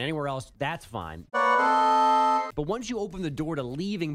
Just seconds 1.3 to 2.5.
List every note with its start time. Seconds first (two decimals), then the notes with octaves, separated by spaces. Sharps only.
1.34 A#3 B4 C#5 D5 F#5
1.58 C4 A4 D#5 C6